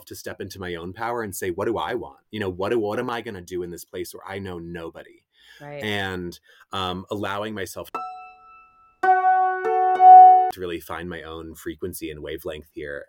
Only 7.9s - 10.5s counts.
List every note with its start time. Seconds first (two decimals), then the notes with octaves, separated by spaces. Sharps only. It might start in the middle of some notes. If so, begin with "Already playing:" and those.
7.95 E6
9.03 F#4
9.65 A4
9.95 F#5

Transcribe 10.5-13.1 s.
to really find my own frequency and wavelength here.